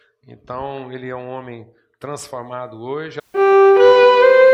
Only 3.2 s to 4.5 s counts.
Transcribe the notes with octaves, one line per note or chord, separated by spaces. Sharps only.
G4
B4
C5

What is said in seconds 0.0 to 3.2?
Então ele é um homem transformado hoje.